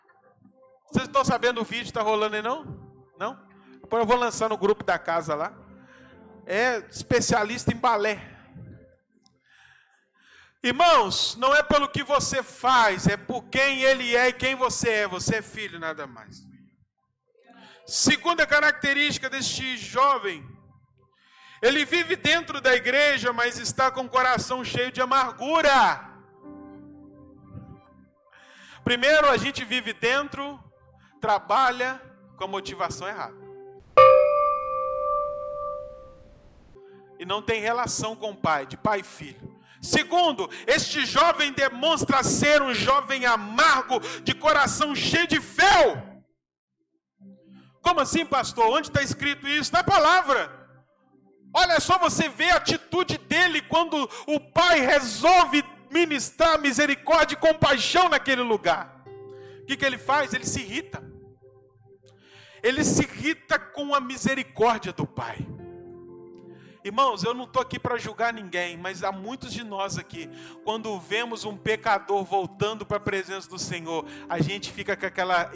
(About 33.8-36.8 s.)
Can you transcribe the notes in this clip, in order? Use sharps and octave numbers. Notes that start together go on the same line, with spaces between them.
C5 D5 D6